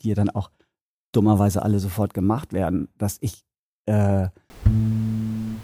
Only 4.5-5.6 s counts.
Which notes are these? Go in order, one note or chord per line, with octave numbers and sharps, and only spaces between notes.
A2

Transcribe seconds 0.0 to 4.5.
die dann auch dummerweise alle sofort gemacht werden, dass ich äh,